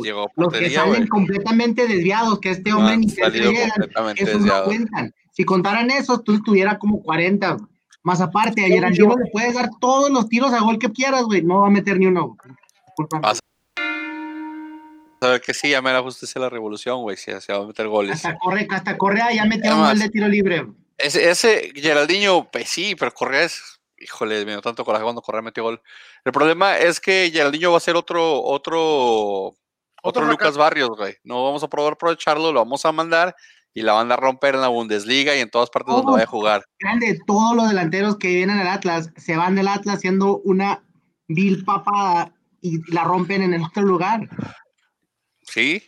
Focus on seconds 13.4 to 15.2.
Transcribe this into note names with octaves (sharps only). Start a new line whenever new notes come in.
D4 D#4 F4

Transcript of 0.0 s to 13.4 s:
Llegó a los que salen wey. completamente desviados, que este hombre ni se llegan, esos no cuentan. Si contaran eso, tú estuviera como 40. Más aparte, a Geraldino le puedes dar todos los tiros a gol que quieras, güey. No va a meter ni uno. Vas